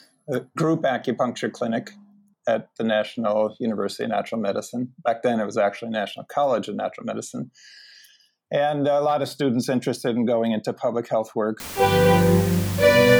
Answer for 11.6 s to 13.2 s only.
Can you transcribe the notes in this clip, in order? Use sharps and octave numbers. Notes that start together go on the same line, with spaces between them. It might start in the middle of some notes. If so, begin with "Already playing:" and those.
G1 G2 F3 G4 B4
C2 B2 B4 D5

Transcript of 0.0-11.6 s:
a group acupuncture clinic at the National University of Natural Medicine. Back then, it was actually National College of Natural Medicine. And a lot of students interested in going into public health work.